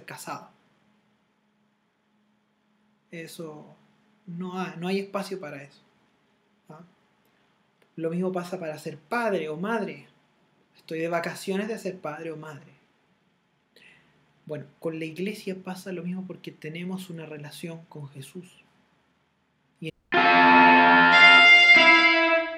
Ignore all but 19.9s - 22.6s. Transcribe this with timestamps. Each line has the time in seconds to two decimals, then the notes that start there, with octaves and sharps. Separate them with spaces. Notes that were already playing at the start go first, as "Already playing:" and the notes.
20.14 F4 A4
21.12 F5
21.76 E4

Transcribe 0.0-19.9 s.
casado. Eso no hay, no hay espacio para eso. ¿ah? Lo mismo pasa para ser padre o madre. Estoy de vacaciones de ser padre o madre. Bueno, con la iglesia pasa lo mismo porque tenemos una relación con Jesús. Y